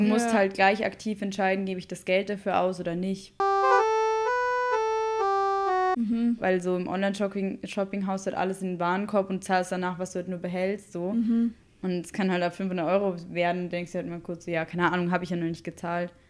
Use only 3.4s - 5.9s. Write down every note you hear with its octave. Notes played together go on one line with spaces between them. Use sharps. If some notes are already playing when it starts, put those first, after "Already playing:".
Already playing: G4
C5
B4
A4
B4
A4
G4
F#4